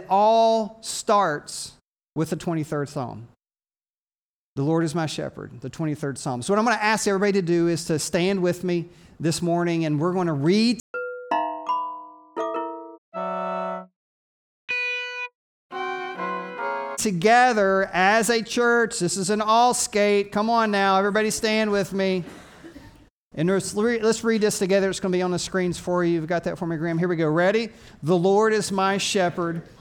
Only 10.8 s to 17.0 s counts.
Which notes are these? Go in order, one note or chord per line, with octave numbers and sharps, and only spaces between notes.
B4
D#4 E5 F5 A#5 C6
B5 D6
E4 A4 E5 D6
E4 A#4
F#3 D5 E5
B4
C4 F#4 G5
F#3 E4 B4 C5
A#3 G#4 A#4 C#5